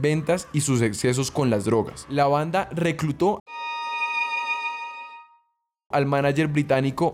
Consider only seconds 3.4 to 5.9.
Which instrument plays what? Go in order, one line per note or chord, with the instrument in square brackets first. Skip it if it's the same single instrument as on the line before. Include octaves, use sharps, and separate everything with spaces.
[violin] A#5 D#6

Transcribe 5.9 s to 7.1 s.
al manager británico